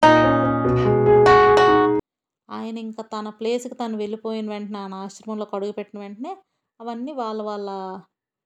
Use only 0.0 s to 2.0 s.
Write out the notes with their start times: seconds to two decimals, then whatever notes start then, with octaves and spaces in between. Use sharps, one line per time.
0.03 A#2 D#4
0.24 C#4
0.43 C#4
0.64 B2
0.85 G#3
1.06 G#4
1.26 F#4 G#4
1.47 G#4
1.57 F#4
1.67 D#4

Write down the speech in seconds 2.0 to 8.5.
ఆయన ఇంకా తన ప్లేస్కి తను వెళ్ళిపోయిన వెంటనే ఆయన ఆశ్రమంలో అడుగుపెట్టిన వెంటనే అవన్నీ వాళ్ళ వాళ్ళ